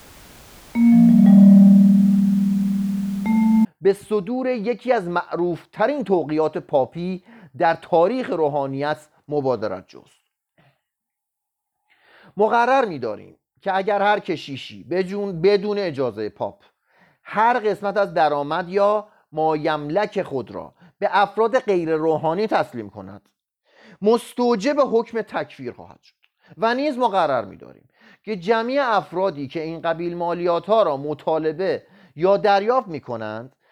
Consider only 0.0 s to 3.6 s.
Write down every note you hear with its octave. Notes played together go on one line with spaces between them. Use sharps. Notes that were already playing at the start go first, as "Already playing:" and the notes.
A#3
F3
G3
G3
A3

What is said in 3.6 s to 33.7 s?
به صدور یکی از معروفترین توقیات پاپی در تاریخ روحانیت مبادرت جست. مقرر می‌داریم که اگر هر کشیشی بدون اجازه پاپ هر قسمت از درآمد یا مایملک خود را به افراد غیر روحانی تسلیم کند. مستوجب حکم تکفیر خواهد شد و نیز مقرر می‌داریم که جمعی افرادی که این قبیل مالیات ها را مطالبه یا دریافت می کنند